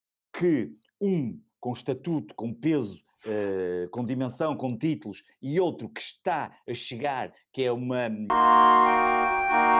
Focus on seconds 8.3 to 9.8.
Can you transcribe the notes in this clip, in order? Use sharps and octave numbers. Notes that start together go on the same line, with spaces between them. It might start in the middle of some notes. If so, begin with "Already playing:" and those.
Already playing: A#3 D#4 F#4 C6
G5
A#3 D#4 F#4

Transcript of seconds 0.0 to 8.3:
que um com estatuto, com peso, uh, com dimensão, com títulos, e outro que está a chegar, que é uma,